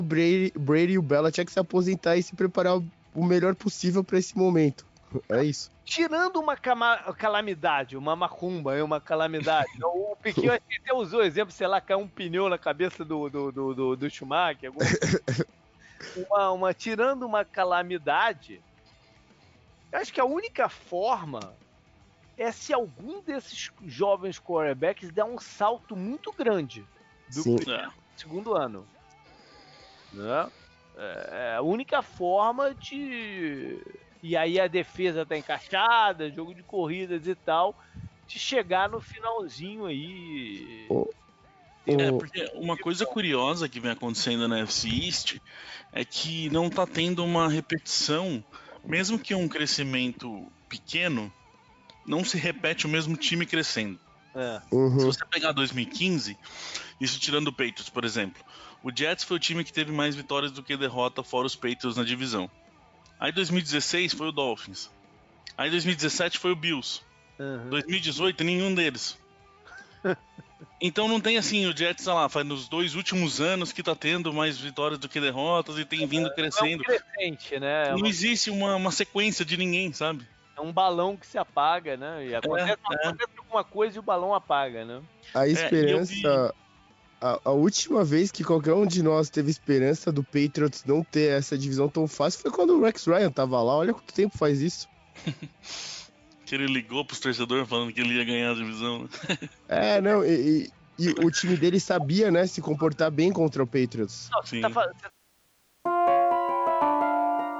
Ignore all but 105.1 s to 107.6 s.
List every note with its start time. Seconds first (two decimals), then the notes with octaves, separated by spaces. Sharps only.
105.85 F4
106.07 C#5
106.31 B5
106.49 G5
106.66 E5
106.81 D4
107.01 F5
107.39 A#5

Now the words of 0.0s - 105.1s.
o Brady, Brady e o Belichick se aposentar e se preparar o, o melhor possível para esse momento. É isso. Tirando uma calamidade, uma macumba, uma calamidade. o Piquet até usou o exemplo, sei lá, caiu um pneu na cabeça do, do, do, do, do Schumacher. uma, uma, tirando uma calamidade, eu acho que a única forma é se algum desses jovens quarterbacks der um salto muito grande do Sim. segundo ano. Né? É, é a única forma de e aí a defesa tá encaixada, jogo de corridas e tal, de chegar no finalzinho aí. É, porque uma coisa curiosa que vem acontecendo na FC East é que não tá tendo uma repetição, mesmo que um crescimento pequeno, não se repete o mesmo time crescendo. É. Uhum. Se você pegar 2015, isso tirando o Patriots, por exemplo, o Jets foi o time que teve mais vitórias do que derrota fora os Patriots na divisão. Aí 2016 foi o Dolphins. Aí 2017 foi o Bills. Uhum. 2018 nenhum deles. então não tem assim, o Jets, sei lá, faz nos dois últimos anos que tá tendo mais vitórias do que derrotas e tem vindo crescendo. É um crescente, né? É não existe uma, uma sequência de ninguém, sabe? É um balão que se apaga, né? E acontece, é, acontece é. alguma coisa e o balão apaga, né? A é, esperança a, a, última vez que qualquer um de nós teve esperança do Patriots não ter essa divisão tão fácil foi quando o Rex Ryan tava lá. Olha quanto tempo faz isso. que ele ligou pros torcedores falando que ele ia ganhar a divisão. Né? é, não, e, e, e, o time dele sabia, né, se comportar bem contra o Patriots. Não, você, tá,